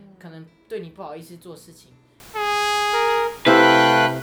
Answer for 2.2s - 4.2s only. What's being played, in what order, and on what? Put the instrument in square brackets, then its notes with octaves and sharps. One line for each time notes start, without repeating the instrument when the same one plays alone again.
[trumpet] G#4
[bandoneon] A#4
[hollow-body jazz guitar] C3 E4 C5 [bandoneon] A3 F5 F#6 [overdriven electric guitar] B4 [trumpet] G5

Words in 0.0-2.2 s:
可能对你不好意思做事情。